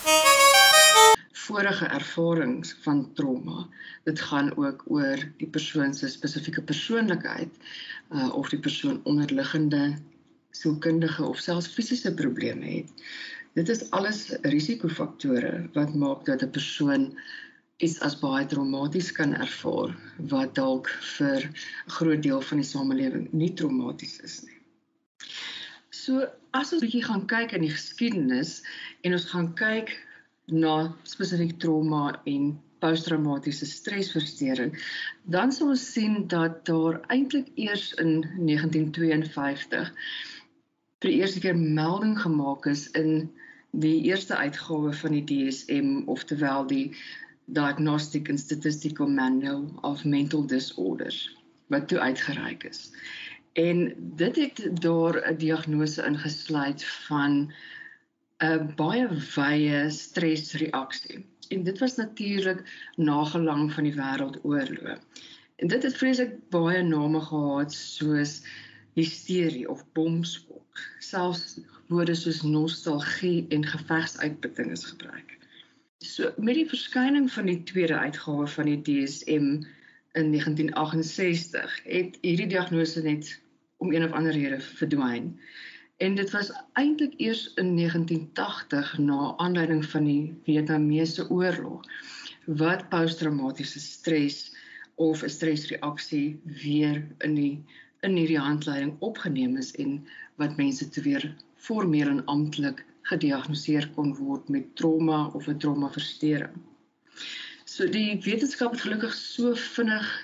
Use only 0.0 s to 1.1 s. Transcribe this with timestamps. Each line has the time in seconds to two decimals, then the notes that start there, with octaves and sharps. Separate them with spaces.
0.06 D#4
0.25 C#5
0.39 C#5
0.54 G5
0.73 D#5
0.95 A4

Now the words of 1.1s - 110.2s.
vorige ervarings van trauma. Dit gaan ook oor die persoon se spesifieke persoonlikheid uh, of die persoon onderliggende sielkundige of selfs fisiese probleme het. Dit is alles risikofaktore wat maak dat 'n persoon iets as baie traumaties kan ervaar wat dalk vir 'n groot deel van die samelewing nie traumaties is nie. So as ons bietjie gaan kyk in die geskiedenis en ons gaan kyk na spesifiek trauma en posttraumatiese stresversteuring, dan sal ons sien dat daar eintlik eers in 1952 vir die eerste keer melding gemaak is in die eerste uitgawe van die DSM of terwyl die Diagnostic and Statistical Manual of Mental Disorders wat toe uitgereik is. En dit het daar 'n diagnose ingesluit van 'n baie wye stresreaksie. En dit was natuurlik nagelang van die wêreldoorlog. En dit het vreeslik baie name gehad soos hysterie of bomskok. Selfs woorde soos nostalgie en gevegsuitputting is gebruik. So met die verskyning van die tweede uitgawe van die DSM in 1968 het hierdie diagnose net om een of ander rede verdwyn. En dit was eintlik eers in 1980 na aanleiding van die Vietnamese oorlog wat posttraumatiese stres of 'n stresreaksie weer in die in hierdie handleiding opgeneem is en wat mense te weer formeel en amptelik gediagnoseer kon word met trauma of 'n traumaversteuring. So die wetenskap het gelukkig so vinnig